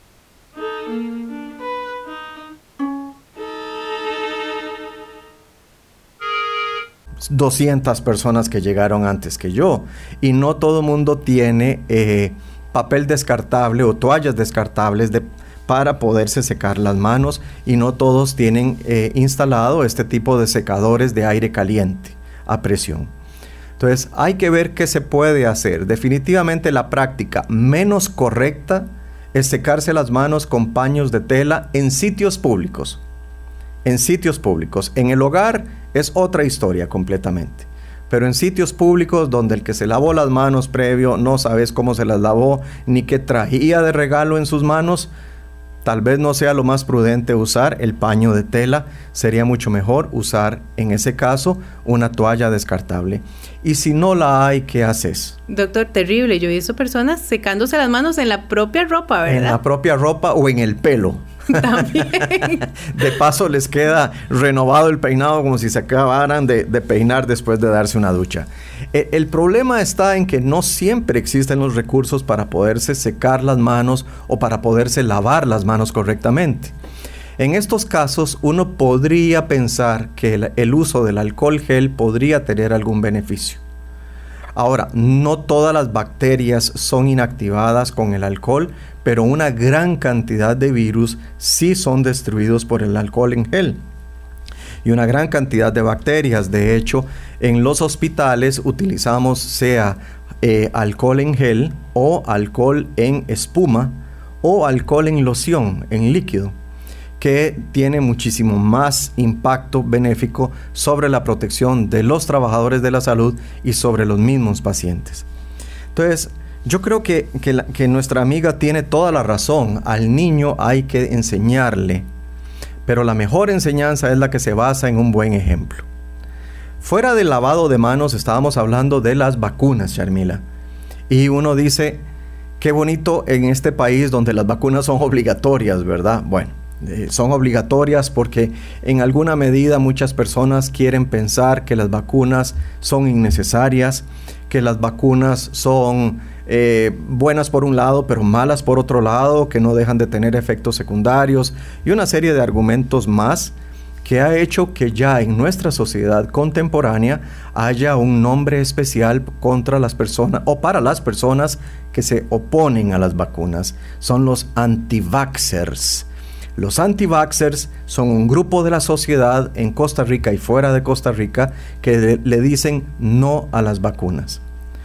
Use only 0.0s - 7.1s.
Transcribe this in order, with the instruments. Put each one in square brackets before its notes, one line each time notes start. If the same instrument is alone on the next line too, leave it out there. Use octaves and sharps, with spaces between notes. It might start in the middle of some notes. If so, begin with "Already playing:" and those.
[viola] D#4 A4
A#3
D4
B4
D#4
[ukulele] C#4
[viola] D#4 A4
[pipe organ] G#4 A#4